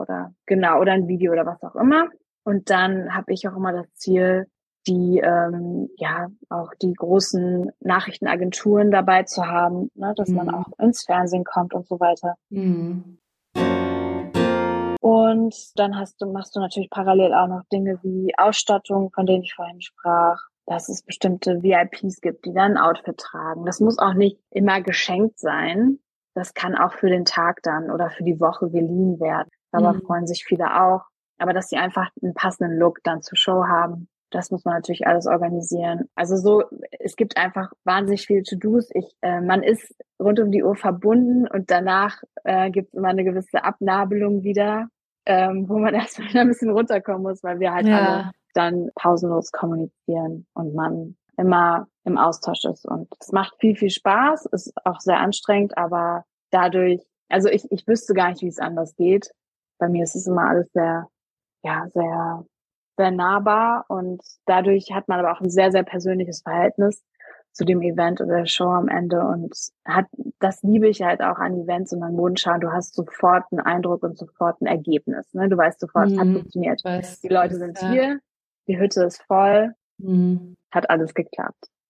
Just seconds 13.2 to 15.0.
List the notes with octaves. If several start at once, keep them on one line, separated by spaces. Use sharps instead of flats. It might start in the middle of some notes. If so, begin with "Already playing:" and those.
F#2 F3 A#3 D4 F#4
F2 F3 A#3 F4 A#4